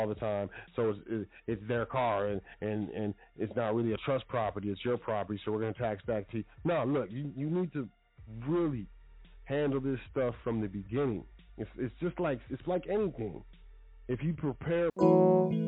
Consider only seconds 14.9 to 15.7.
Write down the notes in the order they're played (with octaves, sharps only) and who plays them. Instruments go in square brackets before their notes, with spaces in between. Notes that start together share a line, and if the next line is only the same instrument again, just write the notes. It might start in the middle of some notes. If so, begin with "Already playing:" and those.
[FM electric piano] E3 A3 E4 B4 [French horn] F#3
[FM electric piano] E3 A3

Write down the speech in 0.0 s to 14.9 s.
all the time, so it's it's their car and and and it's not really a trust property, it's your property, so we're going to tax that to you. No, look, you you need to really handle this stuff from the beginning. It's it's just like it's like anything. If you prepare